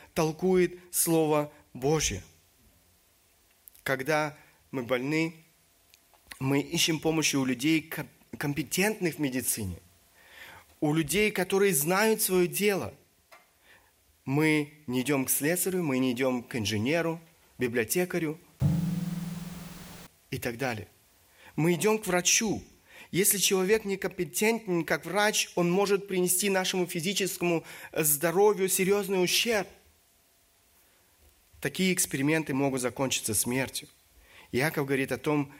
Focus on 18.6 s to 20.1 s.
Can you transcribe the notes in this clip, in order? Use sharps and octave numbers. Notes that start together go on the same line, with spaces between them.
D3 E3 F#3